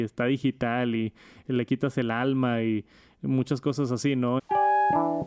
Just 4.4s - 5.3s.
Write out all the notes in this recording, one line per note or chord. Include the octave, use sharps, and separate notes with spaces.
G4 D5 G#5
E3 D4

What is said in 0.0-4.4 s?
está digital y, le quitas el alma y muchas cosas así, ¿no?